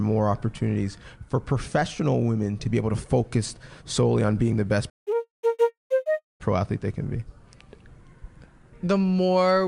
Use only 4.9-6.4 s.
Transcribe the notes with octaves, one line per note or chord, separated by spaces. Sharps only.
G#4
A#4
A#4
A#4
C5
D#5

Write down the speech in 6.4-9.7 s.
pro athlete they can be? The more